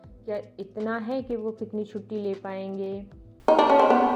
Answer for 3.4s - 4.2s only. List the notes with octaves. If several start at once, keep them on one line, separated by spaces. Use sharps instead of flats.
D#4
D4
C#4
C4
B3